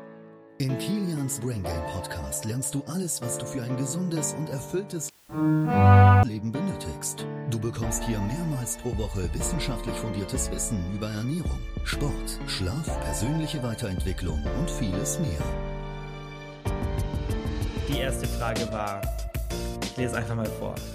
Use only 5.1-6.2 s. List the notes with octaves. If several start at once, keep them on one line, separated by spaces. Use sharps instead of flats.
D#3
G2 B3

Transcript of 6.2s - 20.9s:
Leben benötigst. Du bekommst hier mehrmals pro Woche wissenschaftlich fundiertes Wissen über Ernährung, Sport, Schlaf, persönliche Weiterentwicklung und vieles mehr. Die erste Frage war, ich lese einfach mal vor.